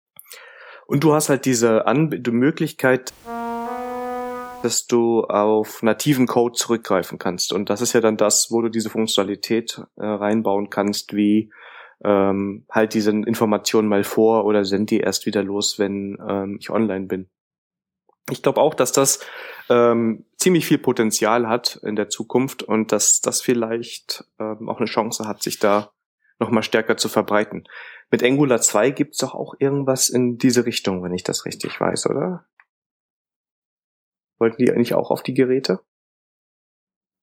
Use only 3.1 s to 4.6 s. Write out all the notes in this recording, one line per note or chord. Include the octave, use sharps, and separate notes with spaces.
A#3
B3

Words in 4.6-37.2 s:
dass du auf nativen Code zurückgreifen kannst. Und das ist ja dann das, wo du diese Funktionalität äh, reinbauen kannst, wie ähm, halt diese Informationen mal vor oder send die erst wieder los, wenn ähm, ich online bin. Ich glaube auch, dass das ähm, ziemlich viel Potenzial hat in der Zukunft und dass das vielleicht ähm, auch eine Chance hat, sich da nochmal stärker zu verbreiten. Mit Angular 2 gibt's doch auch irgendwas in diese Richtung, wenn ich das richtig weiß, oder? Wollten die eigentlich auch auf die Geräte?